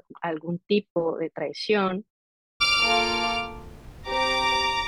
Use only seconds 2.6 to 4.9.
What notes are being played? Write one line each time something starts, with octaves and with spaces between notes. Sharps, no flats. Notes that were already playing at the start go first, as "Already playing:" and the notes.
Already playing: D6 F6
A#3 F4 A4
C4 G4 A#5 D6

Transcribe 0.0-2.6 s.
algún tipo de traición,